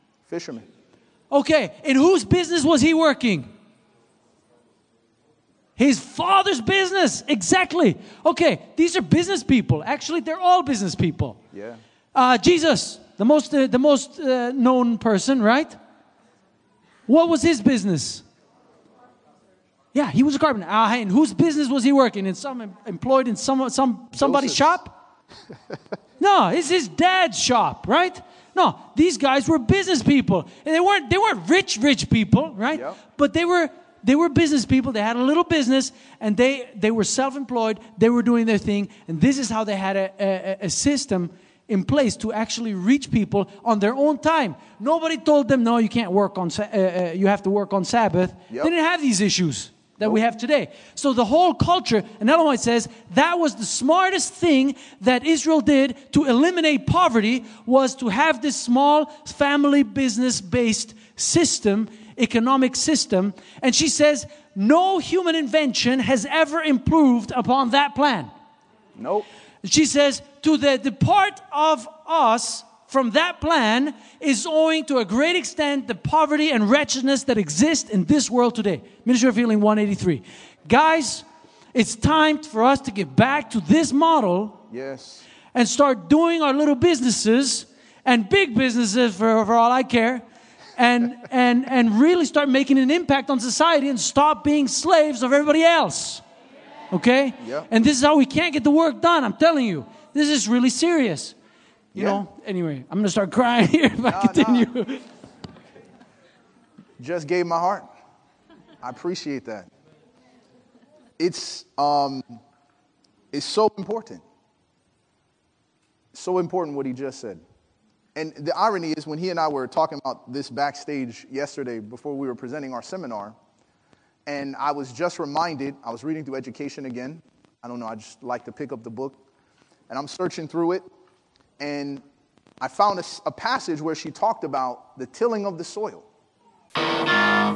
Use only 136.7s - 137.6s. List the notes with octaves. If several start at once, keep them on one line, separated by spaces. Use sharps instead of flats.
E2 D#3
G#2 D#3 F4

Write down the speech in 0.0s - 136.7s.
Fishermen. Okay, in whose business was he working? His father's business, exactly. Okay, these are business people. Actually, they're all business people. Yeah. Uh, Jesus, the most, uh, the most uh, known person, right? What was his business? Yeah, he was a carpenter. Uh, in whose business was he working? In some employed in some, some somebody's Joseph's. shop? no, it's his dad's shop, right? No, these guys were business people. And they weren't they weren't rich, rich people, right? Yep. But they were they were business people. They had a little business and they they were self-employed. They were doing their thing. And this is how they had a, a, a system in place to actually reach people on their own time. Nobody told them, no, you can't work on, uh, uh, you have to work on Sabbath. Yep. They didn't have these issues that we have today. So the whole culture, and Ellen White says, that was the smartest thing that Israel did to eliminate poverty was to have this small family business based system, economic system. And she says, no human invention has ever improved upon that plan. Nope. She says, to the depart of us from that plan is owing to a great extent the poverty and wretchedness that exist in this world today. Ministry of Healing 183. Guys, it's time for us to get back to this model Yes. and start doing our little businesses and big businesses for, for all I care and, and, and really start making an impact on society and stop being slaves of everybody else. Okay? Yeah. And this is how we can't get the work done. I'm telling you. This is really serious. You Yeah. know, anyway, I'm going to start crying here if I continue. Just gave my heart. I appreciate that. It's um, it's so important. So important what he just said. And the irony is when he and I were talking about this backstage yesterday before we were presenting our seminar, and I was just reminded, I was reading through education again. I don't know, I just like to pick up the book. And I'm searching through it, and I found a passage where she talked about the tilling of the soil